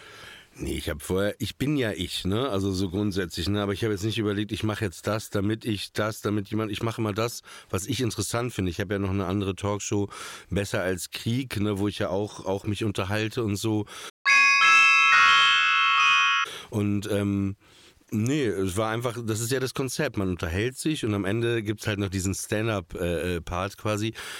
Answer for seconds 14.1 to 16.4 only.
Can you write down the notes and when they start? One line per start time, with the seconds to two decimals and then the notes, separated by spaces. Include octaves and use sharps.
14.26 C#6 G#6 C7 C#7 D#7
14.61 E6 G#6 C7 E7
15.12 C#6 D#6 F6 F#6 A#6
15.28 G7
15.98 D#6 D#7